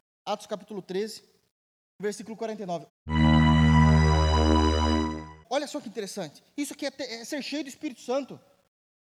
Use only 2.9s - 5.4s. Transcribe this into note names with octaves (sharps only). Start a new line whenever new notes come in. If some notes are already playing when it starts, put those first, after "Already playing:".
D#2 B5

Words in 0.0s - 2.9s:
Atos capítulo 13, versículo 49.